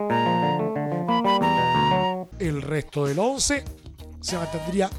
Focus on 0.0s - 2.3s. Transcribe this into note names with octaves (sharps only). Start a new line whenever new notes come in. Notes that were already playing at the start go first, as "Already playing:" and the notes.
Already playing: G#3
A#2 A#5
F3
D3
A3
D3
F3
A#3 B5
G3 B5
E2 A#5
B2
D2
F#3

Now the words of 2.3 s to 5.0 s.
el resto del 11 se mantendría